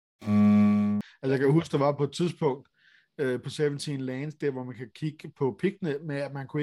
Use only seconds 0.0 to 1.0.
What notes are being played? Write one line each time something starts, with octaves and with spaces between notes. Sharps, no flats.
G#2